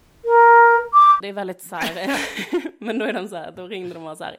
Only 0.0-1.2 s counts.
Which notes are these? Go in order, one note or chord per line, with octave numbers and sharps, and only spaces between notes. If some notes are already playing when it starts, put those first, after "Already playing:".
A#4
D6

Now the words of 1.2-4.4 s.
Det är väldigt så här. men då är de så här, då ringde de och så här.